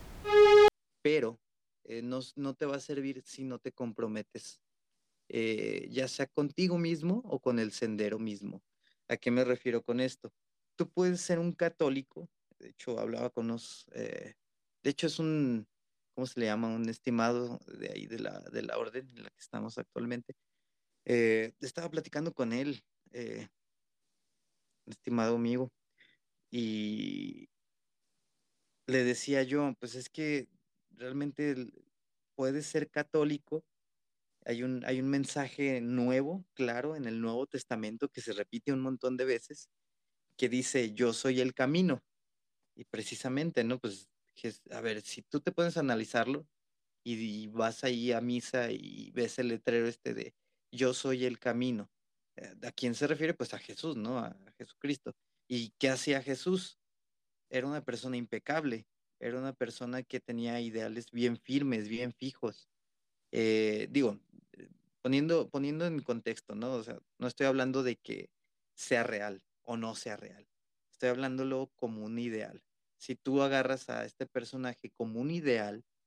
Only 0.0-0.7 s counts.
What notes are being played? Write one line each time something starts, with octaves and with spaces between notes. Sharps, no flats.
G#4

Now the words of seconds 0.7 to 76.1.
Pero no, no, te va a servir si no te comprometes, ya sea contigo mismo o con el sendero mismo. ¿A qué me refiero con esto? Tú puedes ser un católico, de hecho hablaba con unos, eh, de hecho es un, ¿cómo se le llama? Un estimado de ahí de la, de la orden en la que estamos actualmente. Eh, estaba platicando con él, eh, estimado amigo, y le decía yo, pues es que realmente puedes ser católico hay un, hay un mensaje nuevo, claro, en el Nuevo Testamento que se repite un montón de veces, que dice, yo soy el camino. Y precisamente, ¿no? Pues, a ver, si tú te puedes analizarlo y, vas ahí a misa y ves el letrero este de, yo soy el camino. Eh, ¿A quién se refiere? Pues a Jesús, ¿no? A Jesucristo. ¿Y qué hacía Jesús? Era una persona impecable, era una persona que tenía ideales bien firmes, bien fijos. Eh, digo, poniendo, poniendo en contexto, ¿no? O sea, no estoy hablando de que sea real o no sea real. Estoy hablándolo como un ideal. Si tú agarras a este personaje como un ideal